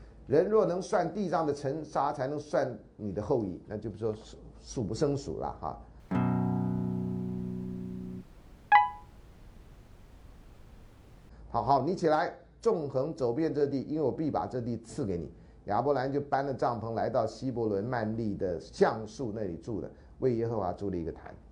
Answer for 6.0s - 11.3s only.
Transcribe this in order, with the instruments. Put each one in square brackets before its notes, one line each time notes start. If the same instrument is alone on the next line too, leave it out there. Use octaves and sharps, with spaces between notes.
[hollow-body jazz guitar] F#2 B2
[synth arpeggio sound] G#5 B5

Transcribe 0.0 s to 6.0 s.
人若能算地上的尘沙，才能算你的后裔，那就不说数数不胜数了哈。